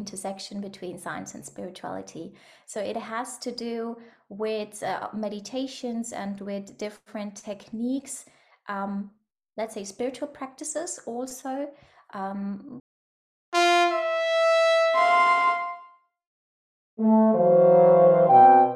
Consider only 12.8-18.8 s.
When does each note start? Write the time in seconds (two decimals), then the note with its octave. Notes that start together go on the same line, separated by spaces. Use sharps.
13.54 F4
13.91 E5
14.95 F5 C6
17.00 A3
17.34 E3 F#3 C5 F5
18.29 B2 C4 G5